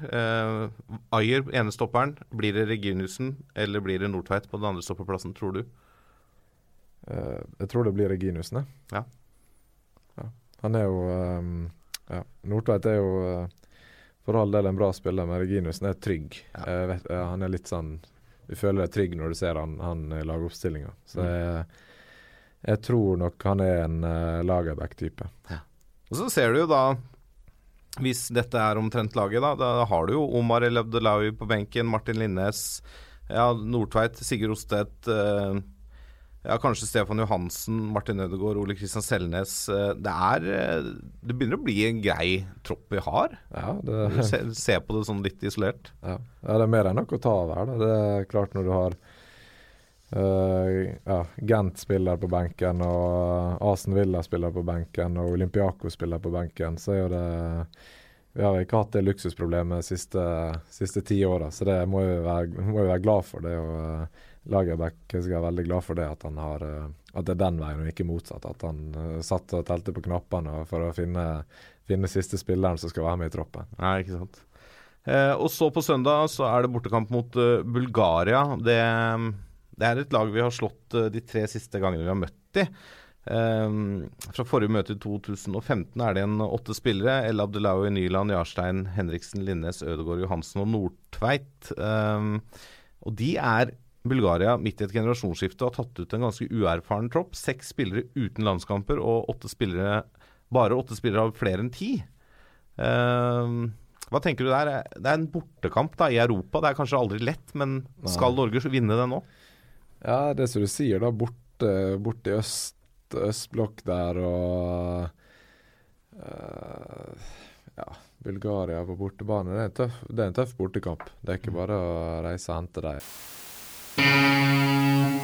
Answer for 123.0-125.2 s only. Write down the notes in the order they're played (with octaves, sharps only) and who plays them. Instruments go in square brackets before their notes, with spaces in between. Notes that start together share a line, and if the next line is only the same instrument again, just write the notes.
[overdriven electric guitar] C#3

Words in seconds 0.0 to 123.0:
Eh, Ayer, ene stopperen. Blir det Reginussen eller blir det Nordtveit på den andre stopperplassen, tror du? Eh, jeg tror det blir Reginusene. Ja. Ja. Han er jo ehm, Ja, Nordtveit er jo eh, for all del en bra spiller, men Reginiussen er trygg. Ja. Jeg vet, ja, han er litt sånn Du føler deg trygg når du ser han, han i lagoppstillinga. Så Mm. jeg, jeg tror nok han er en uh, Lagerbäck-type. Og så ser du jo da hvis dette er omtrent laget, da, da har du jo Omar El Abdelawi på benken, Martin Linnes, ja, Nordtveit, Sigurd Ostedt, eh, ja, kanskje Stefan Johansen, Martin Ødegaard, Ole Kristian Selnes. Eh, det er eh, Det begynner å bli en grei tropp vi har. Ja, Du det, Se, på det sånn litt isolert. ja. ja, det er mer enn nok å ta av her. Da. Det er klart når du har Uh, ja, Gent spiller på benken, og Asen Villa spiller på benken, og Olympiaco spiller på benken, så er jo det Vi har ikke hatt det luksusproblemet de siste, siste ti åra, så det må vi være, må vi være glad for. det å... Lagerbäck skal være veldig glad for det, at har eh, At det er den veien og ikke motsatt. At han eh, satt og telte på knappene for å finne, finne siste spilleren som skal være med i troppen. Nei, ikke sant. Eh, og så på søndag så er det bortekamp mot uh, Bulgaria. Det, det er et lag vi har slått uh, de tre siste gangene vi har møtt de. Eh, fra forrige møte i 2015 er det en åtte spillere. El Abdelawi, Nyland, Jarstein, Henriksen, Linnes, Ødegaard, Johansen og Nordtveit. Eh, og de er Bulgaria midt i et generasjonsskifte har tatt ut en ganske uerfaren tropp. Seks spillere uten landskamper og åtte spillere, bare åtte spillere av flere enn ti. Uh, hva tenker du der? Det er en bortekamp da i Europa. Det er kanskje aldri lett, men skal Norge vinne det nå? Ja, det som du sier, da. Borte, borte i øst, østblokk der og uh, Ja, Bulgaria på bortebane. Det er, tøff, det er en tøff bortekamp. Det er ikke bare å reise og hente dem.